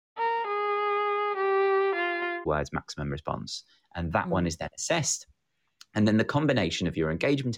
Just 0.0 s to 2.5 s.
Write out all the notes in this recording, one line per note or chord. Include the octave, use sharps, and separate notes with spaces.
A#4
G#4
G4
F4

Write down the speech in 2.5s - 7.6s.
words maximum response, and that one mm. is then assessed and then the combination of your engagement